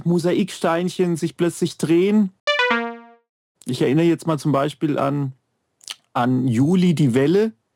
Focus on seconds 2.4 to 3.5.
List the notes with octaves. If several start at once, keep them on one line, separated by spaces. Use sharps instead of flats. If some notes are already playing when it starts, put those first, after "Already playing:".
D5
B4
A#3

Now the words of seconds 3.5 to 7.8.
Ich erinnere jetzt mal zum Beispiel an an Juli die Welle.